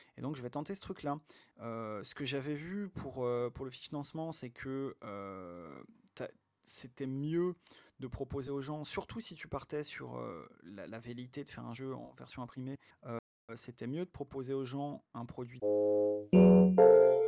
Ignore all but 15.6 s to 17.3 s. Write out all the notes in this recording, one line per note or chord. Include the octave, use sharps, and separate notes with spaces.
G#2
E2 F#3
C3 A4 A#4 F5